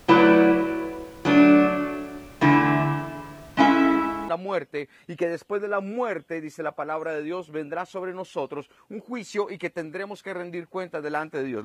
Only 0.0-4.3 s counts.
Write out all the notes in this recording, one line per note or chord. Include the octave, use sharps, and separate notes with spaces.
F#3 A3 E4 B4 D5
F#3 A3 D4
E2 D3 A3 E4
G#3 C#4 E4 A4 E5